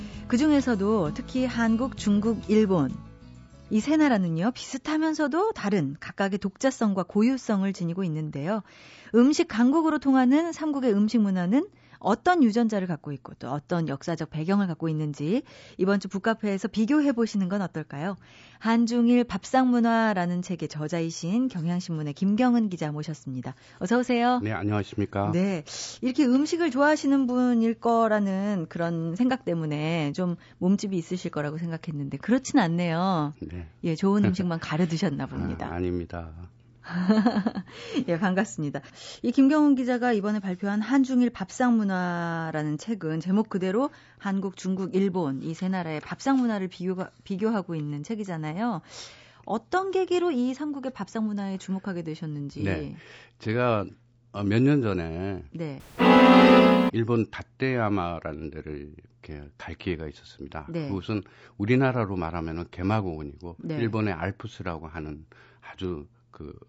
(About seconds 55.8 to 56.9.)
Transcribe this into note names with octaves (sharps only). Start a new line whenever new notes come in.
F#3 A3 B3 C4 D4 G#4